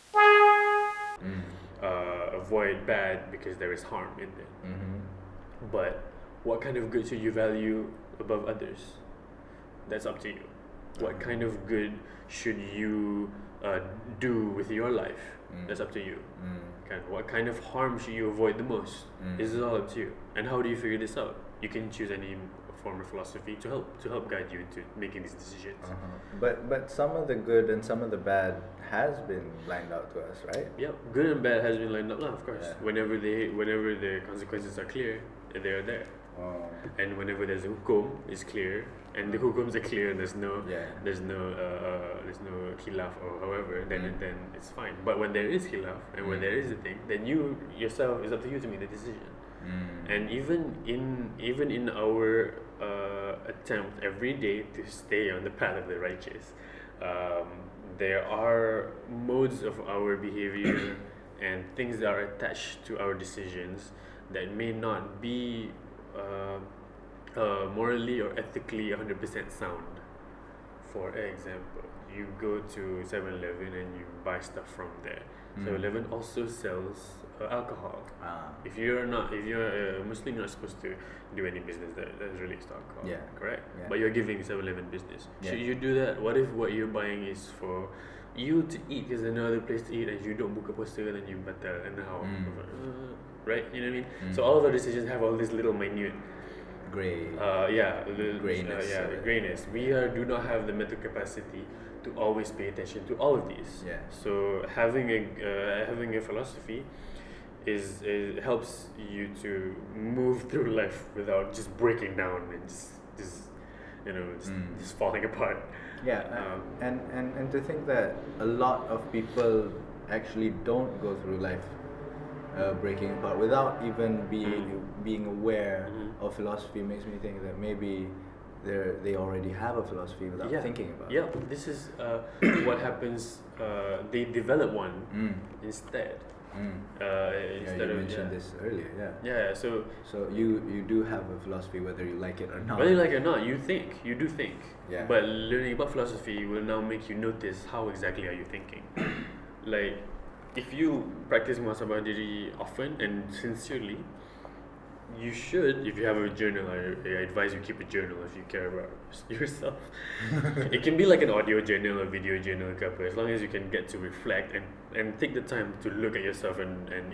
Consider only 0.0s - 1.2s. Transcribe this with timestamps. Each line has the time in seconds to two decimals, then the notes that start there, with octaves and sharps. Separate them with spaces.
0.15 G#4